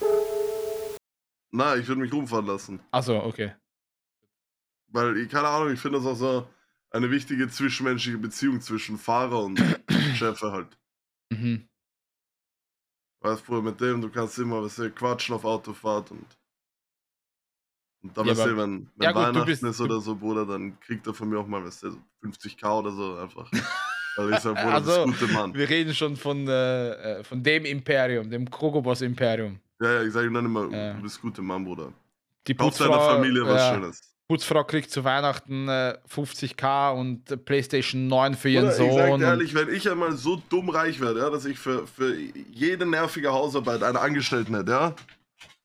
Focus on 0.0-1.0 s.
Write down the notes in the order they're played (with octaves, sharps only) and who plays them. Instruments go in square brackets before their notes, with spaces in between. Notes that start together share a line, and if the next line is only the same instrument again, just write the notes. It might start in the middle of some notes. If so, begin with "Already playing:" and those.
[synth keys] G#4 A4 E5